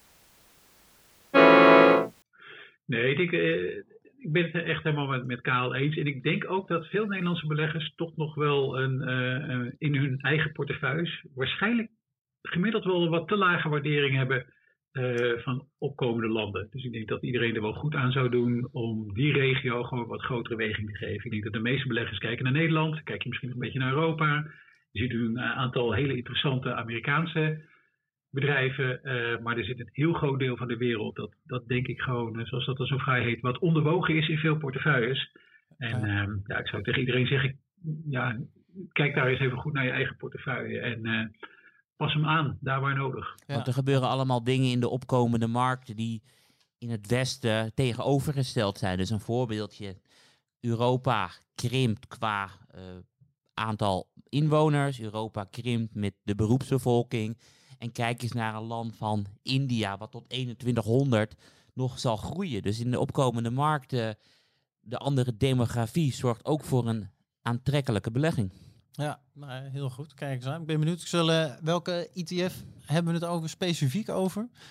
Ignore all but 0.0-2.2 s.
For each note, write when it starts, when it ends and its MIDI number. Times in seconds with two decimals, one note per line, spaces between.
1.35 2.01 47
1.35 2.01 52
1.35 2.01 53
1.35 2.01 57
1.35 2.01 61